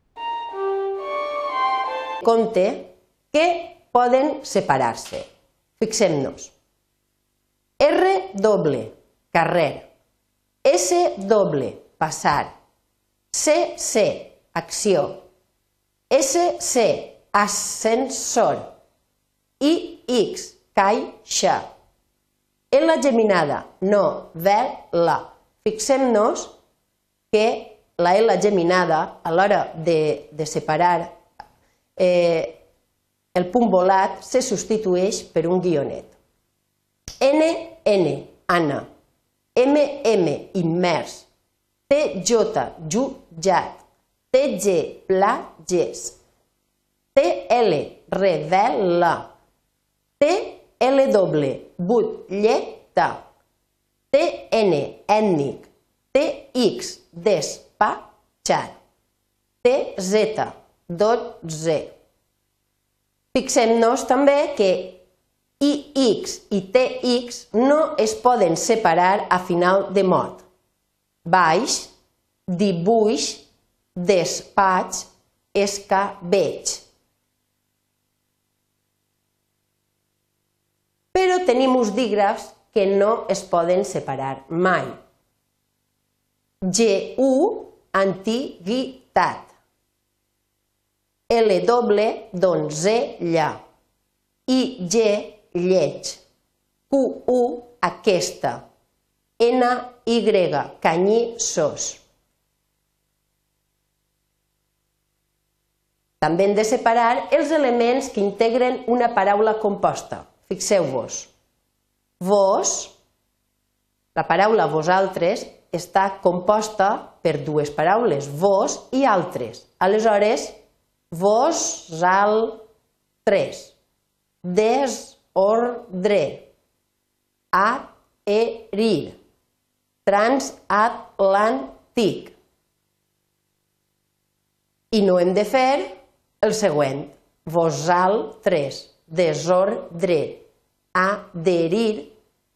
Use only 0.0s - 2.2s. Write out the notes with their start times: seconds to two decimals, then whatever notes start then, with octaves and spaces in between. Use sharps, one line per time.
0.17 A#5
0.52 G4
0.98 D5 C#6
1.52 G5 C6
1.87 C5 A5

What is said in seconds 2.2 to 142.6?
compte que poden separar-se. Fixem-nos. R doble, carrer. S doble, passar. C, C, acció. S, C, ascensor. I, X, caixa. L geminada, no, ver, la. Fixem-nos que la L geminada, a l'hora de, de separar eh, el punt volat, se substitueix per un guionet. N, N, Anna. MM, immers. TJ, jutjat. TG, plages. TL, revela. TLW, butlleta. TN, ètnic. TX, despatxat. TZ, dotze. Fixem-nos també que IX i TX no es poden separar a final de mot. Baix, dibuix, despatx, escabeig. Però tenim uns dígrafs que no es poden separar mai. GU, antiguitat. LW, donzella. IG, lleig. QU, aquesta. NY, canyissos. També hem de separar els elements que integren una paraula composta. Fixeu-vos. Vos, la paraula vosaltres, està composta per dues paraules, vos i altres. Aleshores, vos, al, tres. Desordre. Adherir. Transatlàntic. I no hem de fer el següent. Vosaltres. Desordre. Adherir.